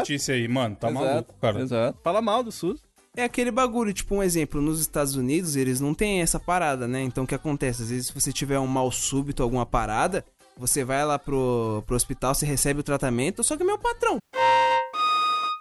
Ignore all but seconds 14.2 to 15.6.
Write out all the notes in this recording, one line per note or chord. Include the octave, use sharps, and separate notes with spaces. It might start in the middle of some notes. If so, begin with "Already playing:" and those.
C5 A#5
D#6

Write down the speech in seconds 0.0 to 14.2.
notícia aí, mano. Tá Exato, maluco, cara. Exato. Fala mal do SUS. É aquele bagulho, tipo um exemplo, nos Estados Unidos eles não têm essa parada, né? Então o que acontece? Às vezes se você tiver um mal súbito, alguma parada, você vai lá pro, pro hospital, você recebe o tratamento, só que meu patrão, o